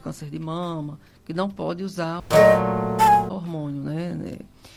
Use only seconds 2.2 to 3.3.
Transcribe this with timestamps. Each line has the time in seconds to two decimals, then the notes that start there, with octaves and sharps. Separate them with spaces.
2.30 A#2 F#3 A3 D#5
3.00 A5
3.08 G#5